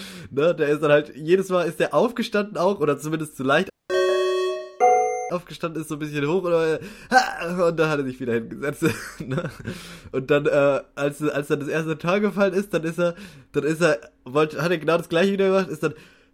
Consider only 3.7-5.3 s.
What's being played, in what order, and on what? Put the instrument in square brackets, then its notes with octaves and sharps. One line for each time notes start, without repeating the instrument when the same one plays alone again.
[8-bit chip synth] F#4 D#5 [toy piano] C#5
[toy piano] D5
[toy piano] A4 B4 F#5 [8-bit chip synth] C7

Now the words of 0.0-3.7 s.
ne, der ist dann halt, jedes Mal ist der aufgestanden auch, oder zumindest zu leicht